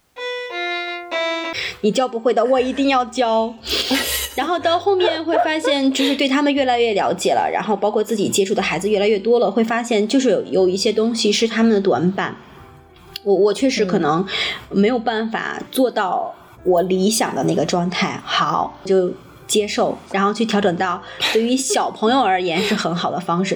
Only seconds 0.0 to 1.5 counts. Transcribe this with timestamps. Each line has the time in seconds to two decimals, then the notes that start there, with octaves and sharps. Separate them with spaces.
0.18 B4
0.52 F4
1.11 E4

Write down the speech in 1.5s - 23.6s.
你教不会的，我一定要教。”然后到后面会发现，就是对他们越来越了解了，然后包括自己接触的孩子越来越多了，会发现就是有有一些东西是他们的短板。我我确实可能没有办法做到我理想的那个状态，好就接受，然后去调整到对于小朋友而言是很好的方式。